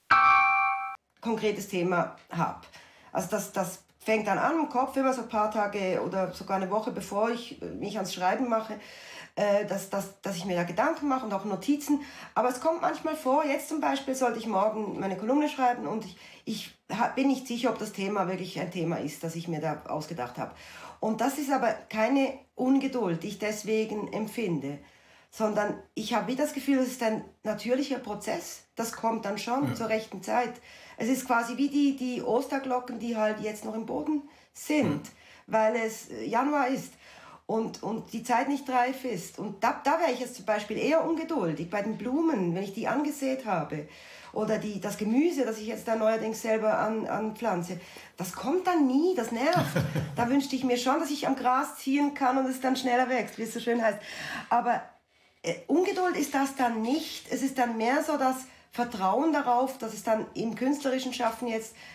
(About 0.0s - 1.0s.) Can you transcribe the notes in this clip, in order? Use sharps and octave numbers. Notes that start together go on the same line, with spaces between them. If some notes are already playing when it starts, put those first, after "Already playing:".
G5 C#6 D6 E6 G6